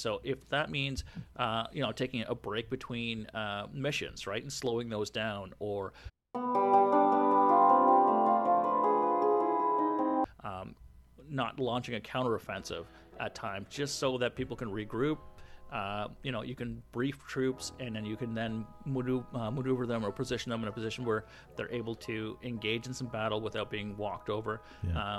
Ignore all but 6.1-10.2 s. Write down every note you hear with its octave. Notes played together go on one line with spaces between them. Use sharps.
B3
G3
G3
D4
B3
G3
F4
C4
F4
A3
F4
F3
B4
G#4
B4
G#4
E4
G#4
D#4
C4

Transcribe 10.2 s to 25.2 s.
um, not launching a counteroffensive at times, just so that people can regroup. Uh, you know, you can brief troops, and then you can then maneuver, uh, maneuver them or position them in a position where they're able to engage in some battle without being walked over Yeah.